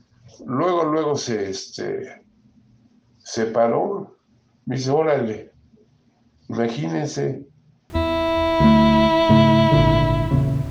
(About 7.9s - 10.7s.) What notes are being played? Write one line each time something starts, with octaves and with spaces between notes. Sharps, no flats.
E2 E4
D2 A3
G#2 C#3 A3
G#1 A#2 D3
E2 A#2 C#3